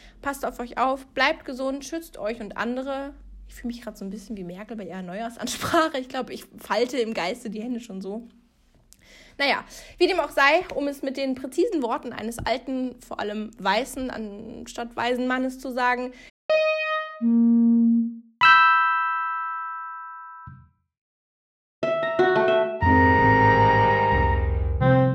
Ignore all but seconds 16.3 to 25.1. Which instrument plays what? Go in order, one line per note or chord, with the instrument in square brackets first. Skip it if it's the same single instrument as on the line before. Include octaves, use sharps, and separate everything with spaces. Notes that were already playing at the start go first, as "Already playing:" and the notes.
[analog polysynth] D#5
[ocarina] A#3
[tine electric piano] B5 E6 G6
[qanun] E5
A#5
F#4
A3
E5
[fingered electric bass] F2 C4 [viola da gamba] G#2 D#3 G3 [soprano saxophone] A#5
[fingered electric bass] A1 C4
F1 C2
[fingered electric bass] C3 F3 G3 [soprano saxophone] C4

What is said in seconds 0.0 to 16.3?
Passt auf euch auf, bleibt gesund, schützt euch und andere. Ich fühle mich gerade so ein bisschen wie Merkel bei ihrer Neujahrsansprache. Ich glaube, ich falte im Geiste die Hände schon so. Naja, wie dem auch sei, um es mit den präzisen Worten eines alten, vor allem weißen, anstatt weisen Mannes zu sagen,